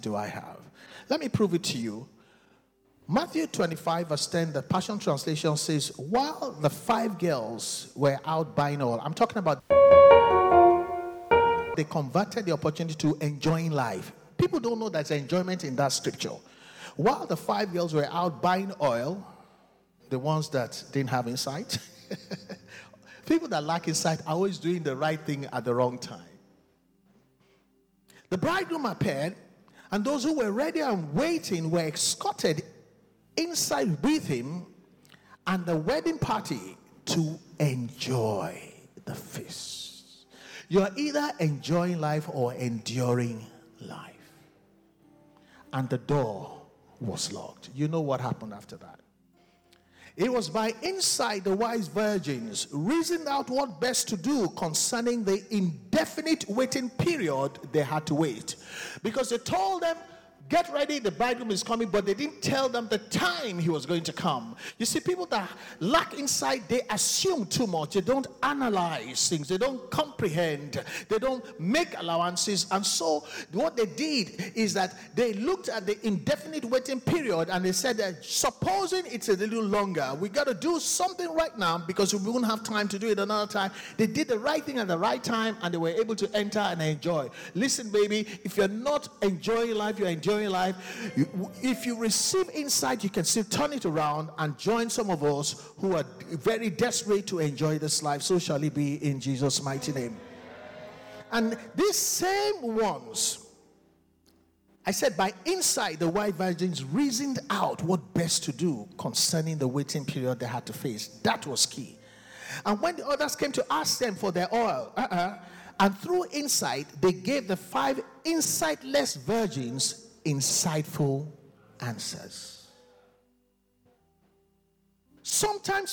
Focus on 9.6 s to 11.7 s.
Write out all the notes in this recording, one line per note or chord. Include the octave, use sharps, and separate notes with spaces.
C#5
C#5
A#4
F#4
F4
A#4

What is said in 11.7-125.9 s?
they converted the opportunity to enjoying life. People don't know there's enjoyment in that scripture. While the five girls were out buying oil, the ones that didn't have insight, people that lack insight are always doing the right thing at the wrong time. The bridegroom appeared, and those who were ready and waiting were escorted inside with him and the wedding party to enjoy the feast. You're either enjoying life or enduring life. And the door was locked. You know what happened after that. It was by insight the wise virgins reasoned out what best to do concerning the indefinite waiting period they had to wait. Because they told them Get ready, the bridegroom is coming, but they didn't tell them the time he was going to come. You see, people that lack insight, they assume too much. They don't analyze things, they don't comprehend, they don't make allowances. And so, what they did is that they looked at the indefinite waiting period and they said that supposing it's a little longer, we got to do something right now because we won't have time to do it another time. They did the right thing at the right time and they were able to enter and enjoy. Listen, baby, if you're not enjoying life, you're enjoying life. if you receive insight, you can still turn it around and join some of us who are very desperate to enjoy this life. So shall it be in Jesus' mighty name. And these same ones, I said, by insight, the white virgins reasoned out what best to do concerning the waiting period they had to face. That was key. And when the others came to ask them for their oil, uh-uh, and through insight, they gave the five insightless virgins insightful answers. Sometimes